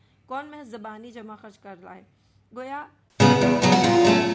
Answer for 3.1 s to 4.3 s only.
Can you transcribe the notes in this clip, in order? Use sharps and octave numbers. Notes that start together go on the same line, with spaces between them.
C#3 F#3 B3
E2
C#3 F#3 B3
F#4
A#2 F4
F#3 A3 C#4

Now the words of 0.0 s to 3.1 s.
کون محض زبانی جمع خرچ کر رہا ہے۔ گویا